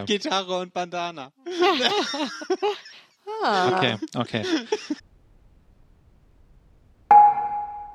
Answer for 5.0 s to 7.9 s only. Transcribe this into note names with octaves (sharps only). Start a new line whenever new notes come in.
G#5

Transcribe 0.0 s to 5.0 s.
Gitarre und Bandana. Okay, okay.